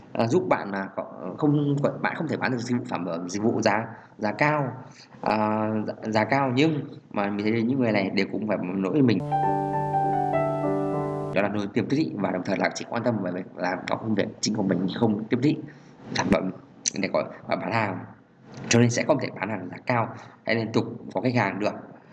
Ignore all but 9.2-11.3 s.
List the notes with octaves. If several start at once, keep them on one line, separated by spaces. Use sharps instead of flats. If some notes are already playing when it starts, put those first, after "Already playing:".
Already playing: D3
G5
G3 D4 A5
D3 A5
G5
G3 D4
F#5
D3 E5
G3 D4
D3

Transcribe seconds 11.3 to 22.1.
đó là nỗi tiếp thị và đồng thời là chỉ quan tâm về việc làm có công việc chính của mình không tiếp thị. Sản phẩm để gọi và bán hàng. Cho nên sẽ không thể bán hàng giá cao hay liên tục có khách hàng được.